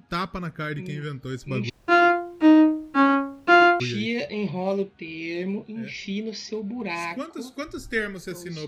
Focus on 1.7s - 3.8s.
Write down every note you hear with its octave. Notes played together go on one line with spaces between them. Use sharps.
F4
D#4
C#4
F4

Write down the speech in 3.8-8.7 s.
Enfia, aí. enrola o termo, é. enfia no seu buraco. Quantos, quantos termos você assinou